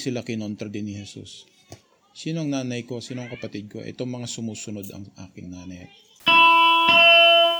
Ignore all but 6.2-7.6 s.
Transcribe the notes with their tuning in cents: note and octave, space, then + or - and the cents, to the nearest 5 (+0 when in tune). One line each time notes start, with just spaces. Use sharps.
E4 +15
E4 +45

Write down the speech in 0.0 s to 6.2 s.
sila kinontra din ni Jesus. Sinong nanay ko, sinong kapatid ko? Itong mga sumusunod ang aking nanay at